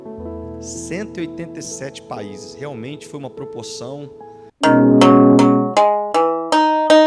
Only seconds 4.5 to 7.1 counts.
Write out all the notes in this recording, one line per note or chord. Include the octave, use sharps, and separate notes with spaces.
B2 D#3 G#3 C#4
F#3
F#3
G#3
E3
D#4
D#4